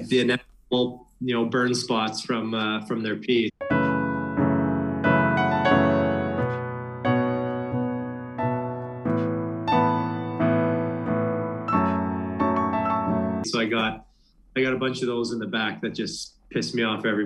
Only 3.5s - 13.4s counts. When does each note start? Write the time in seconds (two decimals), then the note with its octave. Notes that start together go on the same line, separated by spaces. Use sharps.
3.61 C#5
3.70 F#2 C#3 E3 A3 B4 E5
4.37 F#2 C#3 E3 A3
5.04 F#2 C#3 E3 A3 B4 E5
5.37 F#5
5.51 A5
5.65 C#5 F#5
5.71 F#2 C#3 E3 A3
6.38 B2 B3
7.05 B2 B3 C#5 F#5
7.72 B2 B3
8.38 B2 B3 E5 A5
9.05 A2 E3 B3
9.68 A5
9.72 A2 E3 B3 F#5 B5
10.39 A2 E3 B3
11.06 A2 E3 B3
11.68 E6
11.73 F#2 F#3 A3 A5 C#6
12.40 F#2 F#3 A3 A5 C#6
12.56 A5 C#6
12.73 E5 A5
12.85 E6
12.90 A5 C#6
13.06 F#2 F#3 A3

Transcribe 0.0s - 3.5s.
the inevitable, you know, burn spots from uh, from their pee.